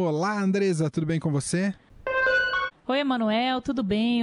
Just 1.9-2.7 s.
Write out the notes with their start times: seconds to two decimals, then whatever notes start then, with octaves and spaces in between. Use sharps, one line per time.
2.07 C5
2.26 F#6
2.53 C#6